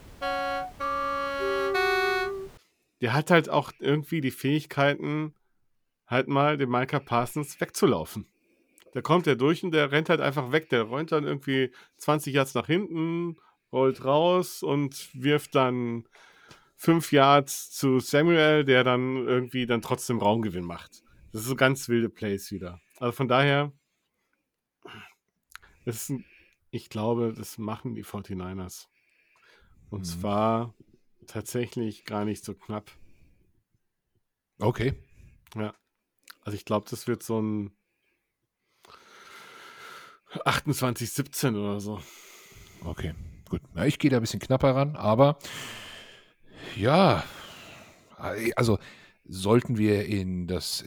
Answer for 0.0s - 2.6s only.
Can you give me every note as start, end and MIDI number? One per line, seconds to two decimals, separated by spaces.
0.22 0.60 61
0.22 0.66 78
0.80 1.68 61
0.80 1.26 86
1.40 2.43 67
1.75 2.25 66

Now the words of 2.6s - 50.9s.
der hat halt auch irgendwie die Fähigkeiten, halt mal den Micah Parsons wegzulaufen. Da kommt der durch und der rennt halt einfach weg. Der räumt dann irgendwie 20 Yards nach hinten, rollt raus und wirft dann 5 Yards zu Samuel, der dann irgendwie dann trotzdem Raumgewinn macht. Das ist so ganz wilde Plays wieder. Also von daher, ist ein, ich glaube, das machen die 49ers. Und Mhm. zwar tatsächlich gar nicht so knapp. Okay. Also ich glaube, das wird so ein 28-17 oder so. Okay, gut. Ja, ich gehe da ein bisschen knapper ran, aber ja, also sollten wir in das